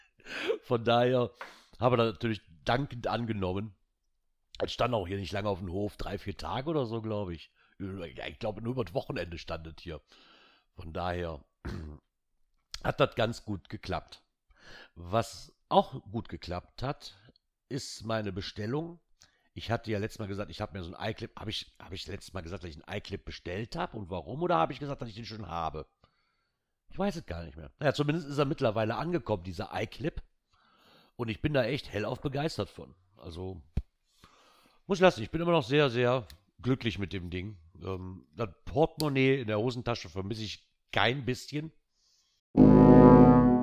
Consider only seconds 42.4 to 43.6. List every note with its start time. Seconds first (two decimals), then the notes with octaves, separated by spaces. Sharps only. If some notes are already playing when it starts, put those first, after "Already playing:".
42.57 G#1 B2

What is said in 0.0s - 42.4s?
Von daher wir das natürlich dankend angenommen. Es stand auch hier nicht lange auf dem Hof, drei, vier Tage oder so, glaube ich. Ich glaube, nur über das Wochenende standet hier. Von daher hat das ganz gut geklappt. Was auch gut geklappt hat, ist meine Bestellung. Ich hatte ja letztes Mal gesagt, ich habe mir so ein iClip, habe ich, hab ich letztes Mal gesagt, dass ich einen iClip bestellt habe und warum? Oder habe ich gesagt, dass ich den schon habe? Ich weiß es gar nicht mehr. Naja, zumindest ist er mittlerweile angekommen, dieser iClip. Und ich bin da echt hellauf begeistert von. Also, muss ich lassen. Ich bin immer noch sehr, sehr glücklich mit dem Ding. Ähm, das Portemonnaie in der Hosentasche vermisse ich kein bisschen.